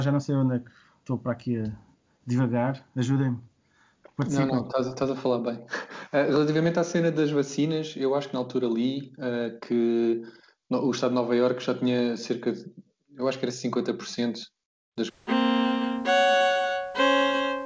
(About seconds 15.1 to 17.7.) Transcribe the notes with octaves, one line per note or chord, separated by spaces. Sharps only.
A#3 C4
C#5 F#5
C#4 C5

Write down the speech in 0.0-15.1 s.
já não sei onde é que estou para aqui a divagar, ajudem-me. Não, não, estás, estás, a falar bem. Uh, relativamente à cena das vacinas, eu acho que na altura li uh, que no, o Estado de Nova Iorque já tinha cerca de, eu acho que era 50% das